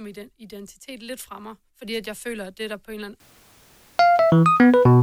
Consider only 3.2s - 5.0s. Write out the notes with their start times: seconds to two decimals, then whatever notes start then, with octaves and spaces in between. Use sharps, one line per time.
3.99 F5
4.19 E5
4.32 E3
4.46 D#6
4.60 B3
4.74 B4
4.85 B2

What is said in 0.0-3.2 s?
af min ident- identitet lidt fra mig. Fordi at jeg føler, at det der på en eller anden...